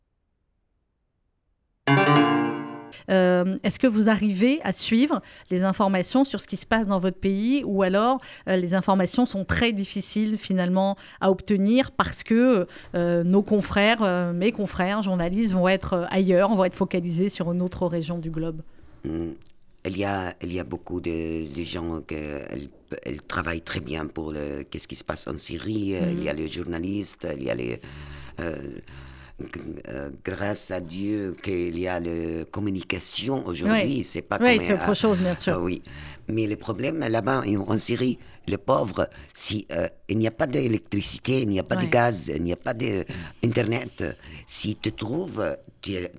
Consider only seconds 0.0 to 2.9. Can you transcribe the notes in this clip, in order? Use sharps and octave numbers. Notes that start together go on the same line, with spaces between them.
C#3
G3
D3
A#2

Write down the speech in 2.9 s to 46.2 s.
est-ce que vous arrivez à suivre les informations sur ce qui se passe dans votre pays ou alors les informations sont très difficiles finalement à obtenir parce que nos confrères, mes confrères, journalistes vont être ailleurs on va être focalisé sur une autre région du globe? Il, y a, il y a beaucoup de, gens qui elle, travaillent très bien pour le, qu'est-ce qui se passe en Syrie. Hmm. Il y a les journalistes, il y a les... Euh, euh, grâce à Dieu qu'il y a la communication aujourd'hui, c'est pas oui, c'est autre chose, bien sûr. Ah oui, mais le problème là-bas en Syrie, les pauvres, si euh, il n'y a pas d'électricité, il n'y a pas de gaz, il n'y a pas d'internet, si tu trouves, tu,